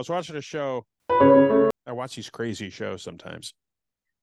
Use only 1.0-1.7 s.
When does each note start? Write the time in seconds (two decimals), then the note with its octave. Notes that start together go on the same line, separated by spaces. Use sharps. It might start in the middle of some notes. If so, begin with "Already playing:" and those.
1.09 B4
1.20 C#3 C#5
1.34 C#3
1.50 A3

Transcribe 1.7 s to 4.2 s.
I watch these crazy shows sometimes.